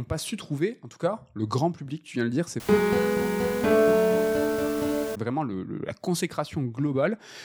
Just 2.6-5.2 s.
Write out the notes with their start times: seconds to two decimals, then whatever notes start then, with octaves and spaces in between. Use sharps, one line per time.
2.69 F#3 G#3
2.93 B3
3.17 F#3
3.40 B3
3.64 A3 D4
3.88 F#3
4.11 D4
4.35 D4
4.58 D4
4.82 D4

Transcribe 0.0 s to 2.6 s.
pas su trouver, en tout cas, le grand public, tu viens de le dire, c'est